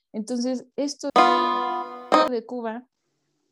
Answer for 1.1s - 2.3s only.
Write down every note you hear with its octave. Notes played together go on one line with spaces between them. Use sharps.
B3 F4
C4 D#4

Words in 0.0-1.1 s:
Entonces, esto